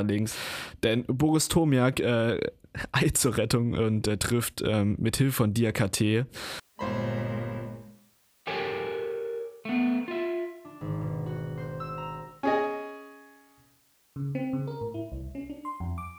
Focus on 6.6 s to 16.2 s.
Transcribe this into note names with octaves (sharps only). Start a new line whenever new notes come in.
G1 A#2 G#3 C5 B5
G4 A4 A#4 C#5 G5 G#5
A3 B3
F4 E5
D4
G#1
B2
F#4
C5
E6
A#5
C#4 G#4 D#5
C#3
C4
C#3
A#4
A2
E4
C2
C#4
D4
C6
F2
D6